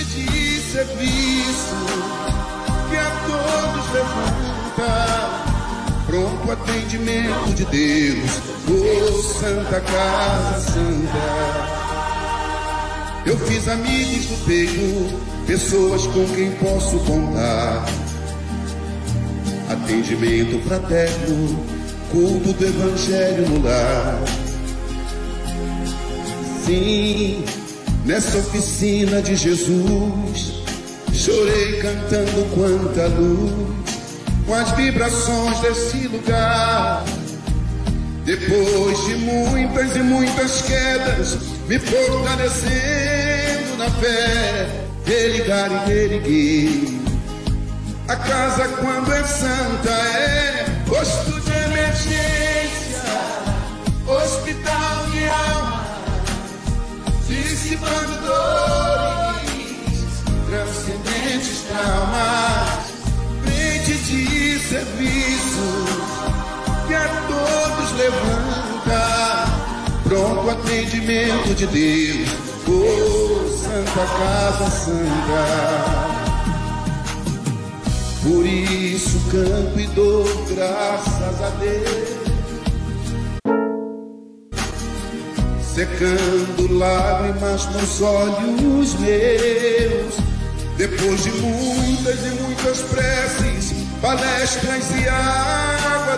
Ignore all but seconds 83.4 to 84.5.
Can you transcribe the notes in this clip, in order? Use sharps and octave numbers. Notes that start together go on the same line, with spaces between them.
A3 C#4 A4 A#4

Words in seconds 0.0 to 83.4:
de serviço que a todos levanta. Pronto atendimento de Deus, oh Santa Casa Santa. Eu fiz amigos do peito, pessoas com quem posso contar. Atendimento fraterno, culto do Evangelho no lar. Sim, nessa oficina de Jesus, chorei cantando quanta luz, com as vibrações desse lugar. Depois de muitas e muitas quedas, me fortalecendo na fé, religar e reerguer. A casa, quando é santa, é posto de emergência, hospital de alma, dissipando dores, transcendentes traumas, frente de serviço que a todos levanta, pronto atendimento de Deus, oh Santa Casa Santa. Por isso canto e dou graças a Deus,